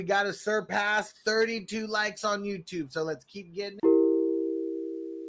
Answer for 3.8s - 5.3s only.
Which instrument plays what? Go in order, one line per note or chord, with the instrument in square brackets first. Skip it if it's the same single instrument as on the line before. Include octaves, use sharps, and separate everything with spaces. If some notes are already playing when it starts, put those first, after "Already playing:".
[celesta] E4 G4 A#4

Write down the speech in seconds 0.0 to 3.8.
got to surpass 32 likes on YouTube. So let's keep getting